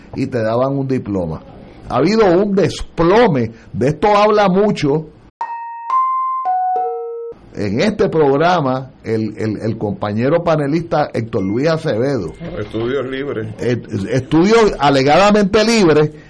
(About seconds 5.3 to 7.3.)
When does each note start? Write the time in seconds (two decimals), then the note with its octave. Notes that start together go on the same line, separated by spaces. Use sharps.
5.41 A#5
5.90 C6
6.45 F#5
6.76 A#4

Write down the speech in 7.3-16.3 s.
en este programa el, el, el compañero panelista Héctor Luis Acevedo. Estudios libres. Estudios alegadamente libres